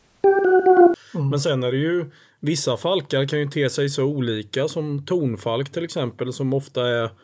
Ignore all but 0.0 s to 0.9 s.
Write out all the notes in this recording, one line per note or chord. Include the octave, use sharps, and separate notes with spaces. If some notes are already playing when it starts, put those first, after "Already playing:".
G4
F#4
F#4
F4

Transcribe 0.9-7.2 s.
Mm. Men sen är det ju Vissa falkar kan ju te sig så olika som tonfalk till exempel som ofta är